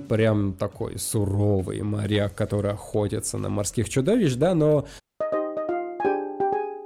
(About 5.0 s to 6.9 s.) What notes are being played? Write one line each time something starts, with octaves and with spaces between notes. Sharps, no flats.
D#5
D#4 G4 C5 D#5
D#5
F4 F5
G#5
D4 G4 G#4 C5 G5
G4 G5
G#4 G#5